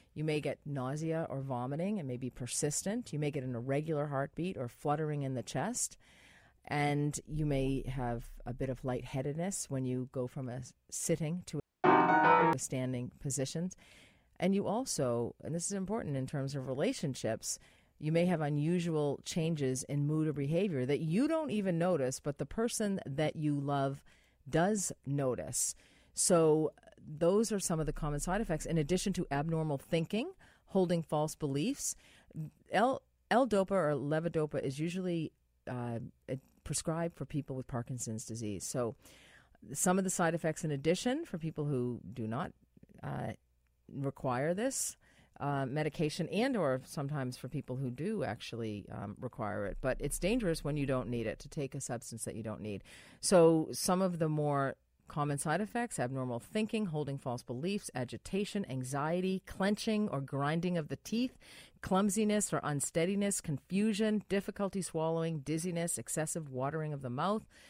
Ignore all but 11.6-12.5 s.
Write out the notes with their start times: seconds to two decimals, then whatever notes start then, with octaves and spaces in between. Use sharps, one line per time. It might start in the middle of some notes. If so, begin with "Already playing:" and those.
11.84 C3 D#3 F3 F#4
12.08 D#3 F#5
12.24 F3 B4 A#5 B5 E6
12.39 E3 A#4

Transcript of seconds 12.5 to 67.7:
a standing position. And you also, and this is important in terms of relationships, you may have unusual changes in mood or behavior that you don't even notice, but the person that you love does notice. So, those are some of the common side effects. In addition to abnormal thinking, holding false beliefs, L L-DOPA or levodopa is usually uh, prescribed for people with Parkinson's disease. So, some of the side effects, in addition, for people who do not uh, require this uh, medication, and or sometimes for people who do actually um, require it, but it's dangerous when you don't need it to take a substance that you don't need. So, some of the more Common side effects abnormal thinking, holding false beliefs, agitation, anxiety, clenching or grinding of the teeth, clumsiness or unsteadiness, confusion, difficulty swallowing, dizziness, excessive watering of the mouth,